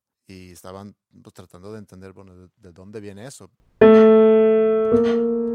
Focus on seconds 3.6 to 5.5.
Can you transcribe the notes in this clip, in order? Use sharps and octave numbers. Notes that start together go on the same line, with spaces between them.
A3
A#3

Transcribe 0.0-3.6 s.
y estaban pues, tratando de entender, bueno, de, de dónde viene eso.